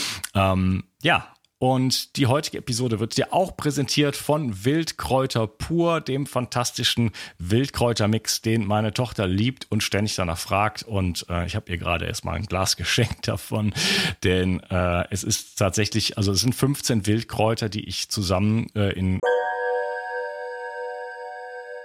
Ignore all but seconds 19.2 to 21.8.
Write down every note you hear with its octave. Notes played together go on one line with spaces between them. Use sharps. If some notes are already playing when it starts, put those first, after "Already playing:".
B4 D5 F#5 A#5 G6 G#6